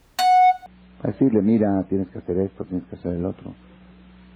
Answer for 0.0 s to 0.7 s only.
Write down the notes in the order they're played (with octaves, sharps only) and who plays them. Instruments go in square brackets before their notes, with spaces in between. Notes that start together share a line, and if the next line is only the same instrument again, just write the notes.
[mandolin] F#5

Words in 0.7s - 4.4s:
Para decirle, mira, tienes que hacer esto, tienes que hacer el otro.